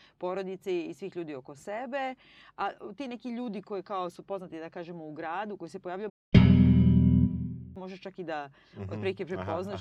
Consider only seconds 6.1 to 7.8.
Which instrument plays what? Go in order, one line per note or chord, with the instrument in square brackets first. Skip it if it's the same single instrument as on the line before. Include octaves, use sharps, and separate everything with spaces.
[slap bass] E2 B2 F#3 G3